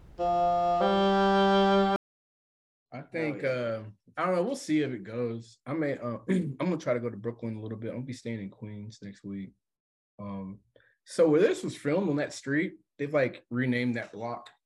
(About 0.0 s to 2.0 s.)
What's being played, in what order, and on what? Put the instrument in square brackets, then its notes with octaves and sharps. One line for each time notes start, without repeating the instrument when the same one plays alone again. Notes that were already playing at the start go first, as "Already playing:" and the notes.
[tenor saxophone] F3
G3